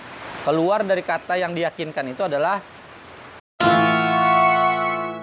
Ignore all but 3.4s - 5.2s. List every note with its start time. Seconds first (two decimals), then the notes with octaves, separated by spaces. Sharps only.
3.60 A2 E3 F4 E5 F#5 C#6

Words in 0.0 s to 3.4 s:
Keluar dari kata yang diyakinkan itu adalah